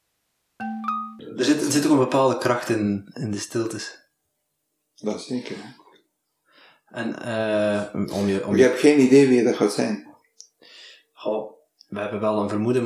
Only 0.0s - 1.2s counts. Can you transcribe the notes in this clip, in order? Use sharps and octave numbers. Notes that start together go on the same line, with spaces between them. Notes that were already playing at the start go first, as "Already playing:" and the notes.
A3 G5
D6 D#6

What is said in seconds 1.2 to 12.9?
Dus. Er, zit, er zit ook een bepaalde kracht in, in de stiltes. Dat is zeker, hè? En uh, om je... Om je hebt geen idee wie dat gaat zijn. Goh, we hebben wel een vermoeden,